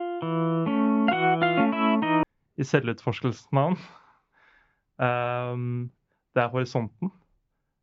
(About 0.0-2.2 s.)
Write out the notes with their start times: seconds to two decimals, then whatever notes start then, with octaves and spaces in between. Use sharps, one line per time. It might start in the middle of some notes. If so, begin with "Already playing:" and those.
Already playing: F4 F5
0.22 E3
0.66 A3 C#4
1.08 F5
1.11 E3 F#4 F#5
1.42 F4 F5
1.57 A3 C#4
1.72 E4 E5
2.02 E3 D#4 D#5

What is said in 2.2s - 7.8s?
i selvutforskelsens navn. Ehm, det er horisonten.